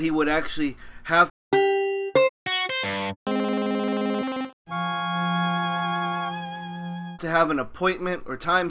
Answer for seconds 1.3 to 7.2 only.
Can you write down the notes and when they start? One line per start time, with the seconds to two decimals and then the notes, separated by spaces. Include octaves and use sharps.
1.53 G4
2.15 C5
2.47 F#4
2.70 C5
2.83 G2
3.27 G#3 C4
4.71 F3 F5 G#5 C#6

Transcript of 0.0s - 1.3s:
he would actually have